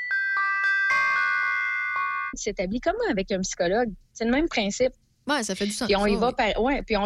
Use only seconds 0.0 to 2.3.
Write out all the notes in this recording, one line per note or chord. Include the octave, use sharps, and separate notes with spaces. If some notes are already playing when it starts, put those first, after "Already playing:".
Already playing: B6
G6
D6
G6
C#6 C7
F#6
C#6
F#6
C#6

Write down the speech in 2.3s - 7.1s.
qui s'établit comme avec un psychologue. C'est le même principe. Ouais, ça fait du sens. Puis on y va par, ouais, puis on